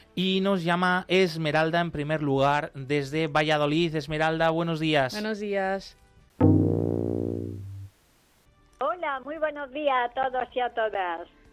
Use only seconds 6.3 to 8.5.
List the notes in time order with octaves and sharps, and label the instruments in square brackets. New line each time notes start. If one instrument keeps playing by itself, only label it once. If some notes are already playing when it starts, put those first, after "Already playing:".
[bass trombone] A#1 [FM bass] G2 [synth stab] C3 D#3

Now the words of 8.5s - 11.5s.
Hola, muy buenos días a todos y a todas.